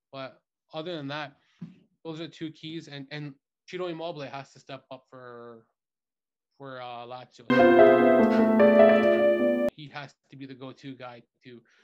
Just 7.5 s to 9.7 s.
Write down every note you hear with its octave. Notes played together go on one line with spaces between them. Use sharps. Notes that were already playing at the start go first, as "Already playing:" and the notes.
Already playing: C3 B3 C5
F4
G#4 E5
B3
A3
A3
G#4 D5
G#4 E5
D5
F4
F4
B3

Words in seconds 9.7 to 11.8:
He has to be the go-to guy to